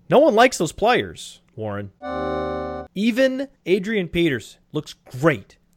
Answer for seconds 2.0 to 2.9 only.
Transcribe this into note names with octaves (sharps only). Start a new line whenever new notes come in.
D#2 C4 D5 F#5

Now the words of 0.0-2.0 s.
No one likes those players, Warren.